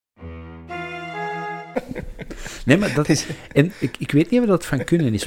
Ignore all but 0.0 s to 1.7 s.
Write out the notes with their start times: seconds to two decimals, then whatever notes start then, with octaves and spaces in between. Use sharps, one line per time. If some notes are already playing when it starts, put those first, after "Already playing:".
0.17 E2
0.68 E3 F4 F5
1.12 G#4